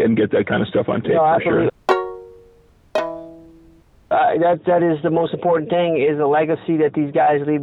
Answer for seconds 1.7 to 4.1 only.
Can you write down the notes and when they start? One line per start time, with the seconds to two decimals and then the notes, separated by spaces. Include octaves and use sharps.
1.89 F#4 A#4 C#5
2.95 E3 D#5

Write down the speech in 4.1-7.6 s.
I, that that is the most important thing is the legacy that these guys leave